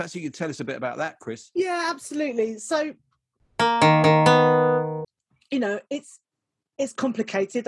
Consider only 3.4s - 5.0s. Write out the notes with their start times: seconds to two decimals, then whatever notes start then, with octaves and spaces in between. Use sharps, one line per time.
3.59 A#3
3.82 D#3
4.04 D#3
4.26 B3